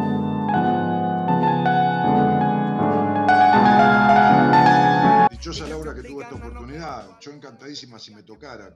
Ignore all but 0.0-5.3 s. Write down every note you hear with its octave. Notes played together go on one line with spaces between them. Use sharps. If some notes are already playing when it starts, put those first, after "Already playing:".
Already playing: F#2 D3 G#3 B3 A5
G#5
G#2 F3 B3 F#5
C#3 F3 B3 A5
A5
G#5
F#5
F2 D3 G#3 B3 D4
G#5
G#2 F#3 A3 D4
G#5
F#5
G#5
C#2 B2 G#3 A5
G#5
F5
F5
F#5
C#3 F3 B3 D4
A5
G#5
F#3 A3 C#4